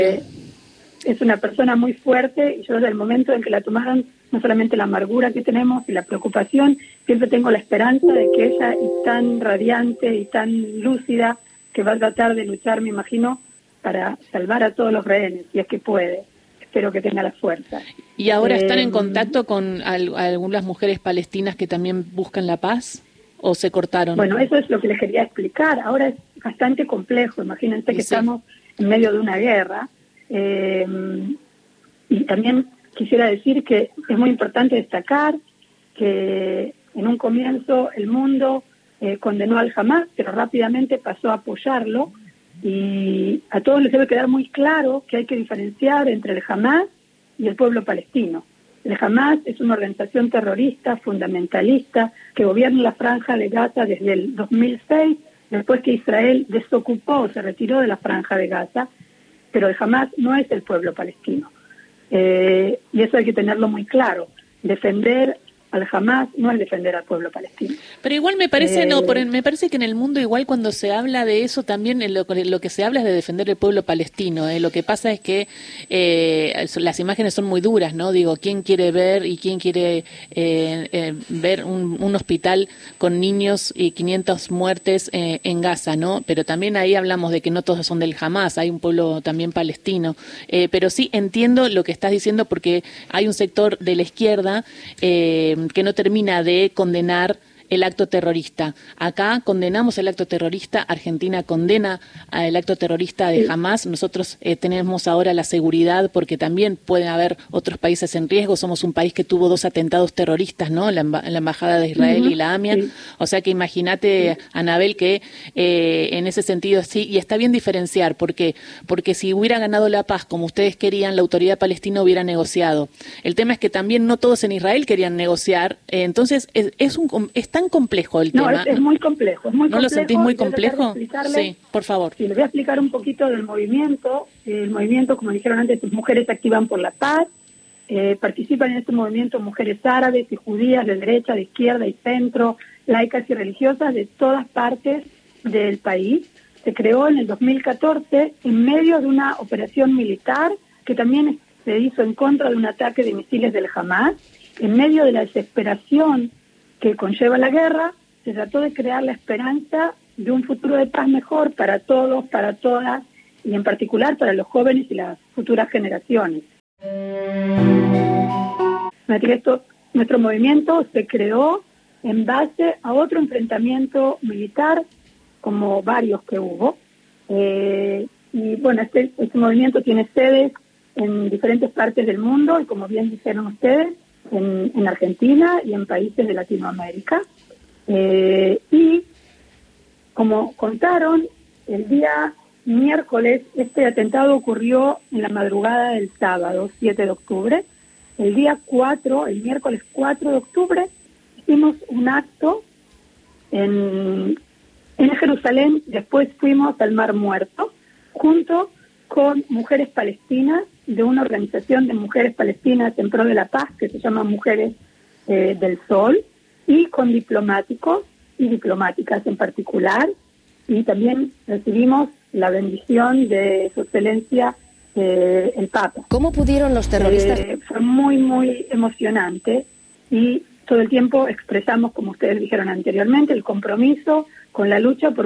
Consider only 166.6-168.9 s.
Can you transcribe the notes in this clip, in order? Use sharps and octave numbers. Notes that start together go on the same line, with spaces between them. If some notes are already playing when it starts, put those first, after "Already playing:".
G3 D5
B2 E4
F#5
B5
F#4 A#5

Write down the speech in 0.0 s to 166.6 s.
Eh, es una persona muy fuerte y yo desde el momento en que la tomaron, no solamente la amargura que tenemos y la preocupación, siempre tengo la esperanza de que ella es tan radiante y tan lúcida que va a tratar de luchar, me imagino, para salvar a todos los rehenes, si es que puede. Espero que tenga la fuerza. ¿Y ahora están en eh, contacto con al- algunas mujeres palestinas que también buscan la paz? ¿O se cortaron? Bueno, eso es lo que les quería explicar. Ahora es bastante complejo. Imagínense que sí. estamos en medio de una guerra. Eh, y también quisiera decir que es muy importante destacar que en un comienzo el mundo eh, condenó al Hamas, pero rápidamente pasó a apoyarlo. Y a todos les debe quedar muy claro que hay que diferenciar entre el Hamas y el pueblo palestino. El Hamas es una organización terrorista, fundamentalista, que gobierna la franja de Gaza desde el 2006, después que Israel desocupó, se retiró de la franja de Gaza, pero el Hamas no es el pueblo palestino. Eh, y eso hay que tenerlo muy claro. Defender al Hamas no es defender al pueblo palestino. Pero igual me parece, Eh, no, me parece que en el mundo igual cuando se habla de eso también lo, lo que se habla es de defender el pueblo palestino. ¿eh? Lo que pasa es que eh, las imágenes son muy duras, ¿no? Digo, ¿quién quiere ver y quién quiere eh, eh, ver un, un hospital con niños y 500 muertes eh, en Gaza, ¿no? Pero también ahí hablamos de que no todos son del Hamas, hay un pueblo también palestino. Eh, pero sí entiendo lo que estás diciendo porque hay un sector de la izquierda eh, que no termina de condenar el acto terrorista. Acá condenamos el acto terrorista, Argentina condena el acto terrorista de Hamas. Nosotros eh, tenemos ahora la seguridad porque también pueden haber otros países en riesgo. Somos un país que tuvo dos atentados terroristas, ¿no? La, la embajada de Israel y la AMIA. O sea que imagínate, Anabel, que eh, en ese sentido sí, y está bien diferenciar, porque porque si hubiera ganado la paz como ustedes querían, la autoridad palestina hubiera negociado. El tema es que también no todos en Israel querían negociar. Eh, entonces es, es un es tan complejo el tema. No, es, muy complejo. Es muy ¿No lo sentís muy complejo? Sí, por favor. Sí, les voy a explicar un poquito del movimiento. El movimiento, como dijeron antes, mujeres activan por la paz. Eh, participan en este movimiento mujeres árabes y judías de derecha, de izquierda y centro, laicas y religiosas de todas partes del país. Se creó en el 2014 en medio de una operación militar que también se hizo en contra de un ataque de misiles del Hamas, en medio de la desesperación que conlleva la guerra, se trató de crear la esperanza de un futuro de paz mejor para todos, para todas, y en particular para los jóvenes y las futuras generaciones.